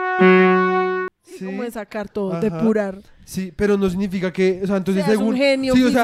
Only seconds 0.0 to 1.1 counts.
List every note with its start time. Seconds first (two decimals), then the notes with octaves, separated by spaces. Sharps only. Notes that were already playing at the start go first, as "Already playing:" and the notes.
Already playing: F#4
0.19 F#3